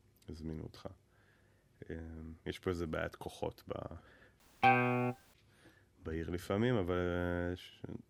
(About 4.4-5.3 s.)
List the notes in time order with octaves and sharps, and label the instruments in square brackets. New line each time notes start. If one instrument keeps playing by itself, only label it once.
[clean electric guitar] B2 [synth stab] G5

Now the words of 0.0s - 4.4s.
יזמינו אותך. אה, יש פה איזה בעיית כוחות ב...